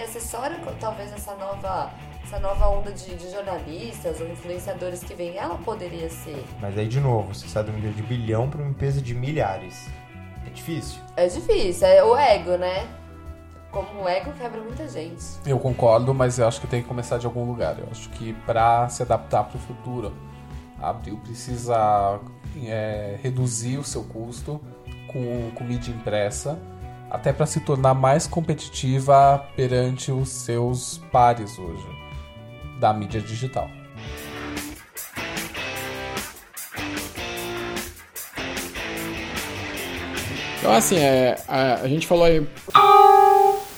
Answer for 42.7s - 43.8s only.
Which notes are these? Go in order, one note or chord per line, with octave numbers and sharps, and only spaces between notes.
G4 G#4 G5 D6 D#6